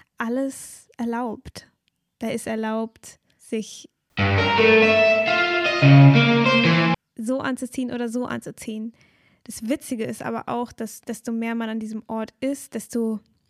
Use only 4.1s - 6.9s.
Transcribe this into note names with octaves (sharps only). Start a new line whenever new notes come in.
G2
A#4
A3
E5
F4
D#5
C#3
A#3
C5
E3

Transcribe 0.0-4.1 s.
alles erlaubt. Da ist erlaubt, sich